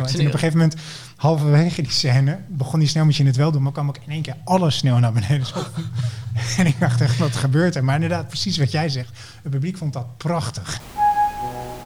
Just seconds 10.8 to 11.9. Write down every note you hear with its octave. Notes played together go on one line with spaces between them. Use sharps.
G#5
B2